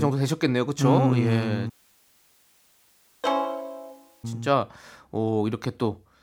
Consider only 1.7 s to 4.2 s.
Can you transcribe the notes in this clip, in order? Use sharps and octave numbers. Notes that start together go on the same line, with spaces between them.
C#4 E4 C5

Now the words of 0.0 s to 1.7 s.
정도 되셨겠네요. 그렇죠? 음. 예.